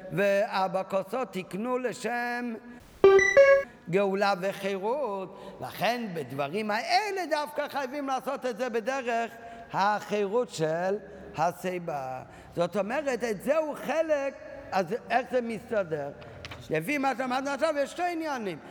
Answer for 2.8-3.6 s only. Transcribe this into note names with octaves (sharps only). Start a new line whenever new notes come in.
G4
B6
C#5